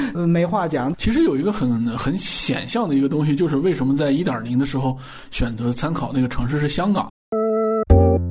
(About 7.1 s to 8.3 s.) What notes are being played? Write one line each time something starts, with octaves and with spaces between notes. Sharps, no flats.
A3 E5
F2 A#3 C#4 G4